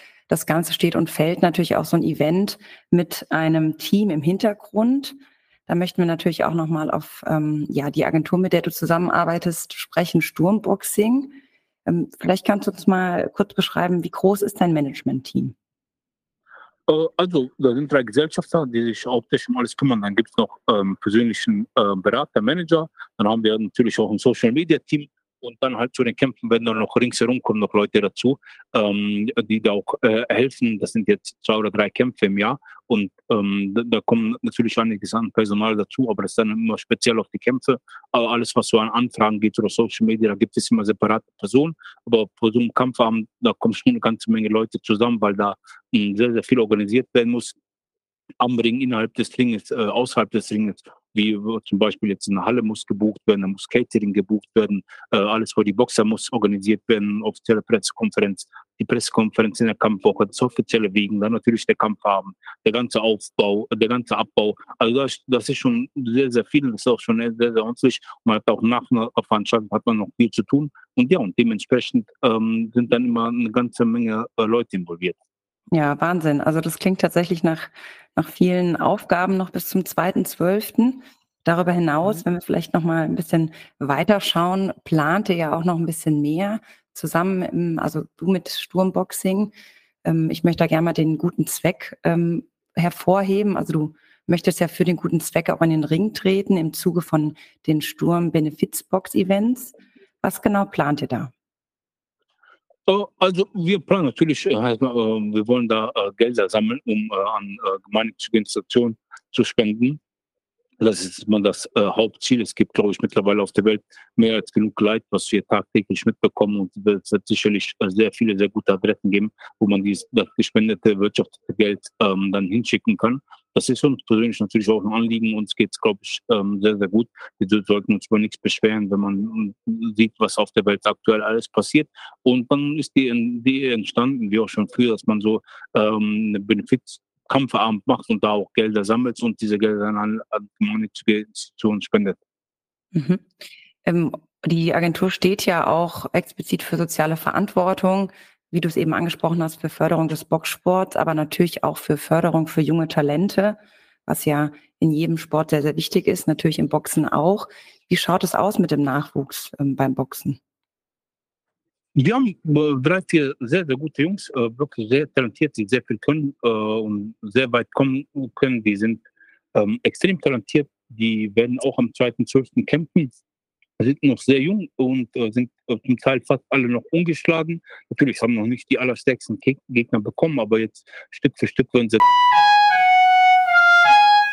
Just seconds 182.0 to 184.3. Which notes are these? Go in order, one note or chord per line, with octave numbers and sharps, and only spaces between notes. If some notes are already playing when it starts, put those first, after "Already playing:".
Already playing: B5
G#5
F#5
F5
G#5